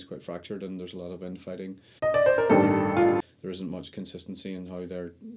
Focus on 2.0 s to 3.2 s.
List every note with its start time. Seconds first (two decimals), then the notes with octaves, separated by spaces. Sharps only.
2.02 D#5
2.14 D5
2.26 C5
2.38 A#4
2.50 A1 G2 D#3 G3 A4
2.97 F4